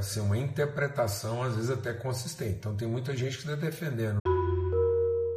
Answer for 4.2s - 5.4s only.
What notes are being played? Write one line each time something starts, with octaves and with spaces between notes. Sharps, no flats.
F2 F#4 B5
A#4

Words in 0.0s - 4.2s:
ser uma interpretação, às vezes até consistente. Então tem muita gente que está defendendo